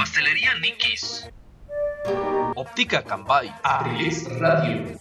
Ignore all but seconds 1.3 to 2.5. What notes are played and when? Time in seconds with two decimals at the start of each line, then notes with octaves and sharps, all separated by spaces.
1.68 D5
2.05 B2 A#3 G4
2.21 D#4 A#5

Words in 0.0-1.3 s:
Pastelería Nikis.